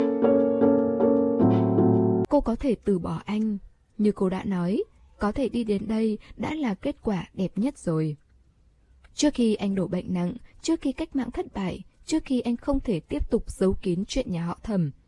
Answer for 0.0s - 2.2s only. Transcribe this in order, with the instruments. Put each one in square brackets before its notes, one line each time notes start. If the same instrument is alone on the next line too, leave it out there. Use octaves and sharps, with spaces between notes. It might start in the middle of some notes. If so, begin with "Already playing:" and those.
Already playing: [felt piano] A#3 C#4 A4 C#5
A#3 C#4 A4 C#5
A#3 C#4 A4 C#5
A#3 C#4 A4 C#5
A2 F#3 A3 C4 F4
A2 F#3 A3 C4 F4